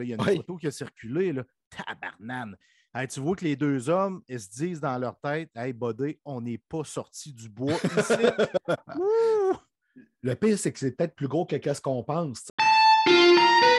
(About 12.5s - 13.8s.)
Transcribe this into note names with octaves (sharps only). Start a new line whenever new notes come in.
A5
F4
A#5
B4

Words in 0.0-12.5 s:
Là. Il y a une photo qui a circulé. Là. Tabarnane. Tu vois que les deux hommes, ils se disent dans leur tête Hey, Buddy, on n'est pas sorti du bois ici. le pire, c'est que c'est peut-être plus gros que ce qu'on pense.